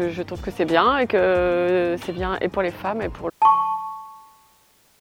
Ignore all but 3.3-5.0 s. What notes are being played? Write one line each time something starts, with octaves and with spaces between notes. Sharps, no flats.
A5 C#6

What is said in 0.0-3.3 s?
Je trouve que c'est bien et que c'est bien et pour les femmes et pour